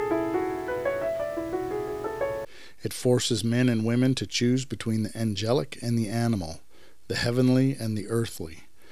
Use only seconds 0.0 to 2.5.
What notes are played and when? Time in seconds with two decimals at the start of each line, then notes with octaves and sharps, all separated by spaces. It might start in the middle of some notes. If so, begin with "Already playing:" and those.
Already playing: G#4 A4
0.11 E4
0.34 F#4
0.68 B4
0.85 C#5
1.01 E5
1.19 D5
1.37 E4
1.53 F#4
1.71 G#4
1.87 G#4
2.04 A4
2.21 C#5